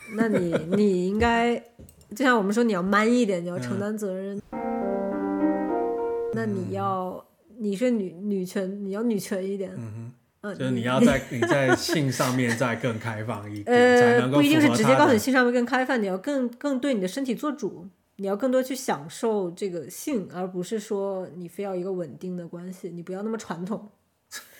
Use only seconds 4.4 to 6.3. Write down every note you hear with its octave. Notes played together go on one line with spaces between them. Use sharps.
A#3 C4
G3
G3 D4
C4 D#4
F4 A#4
A#4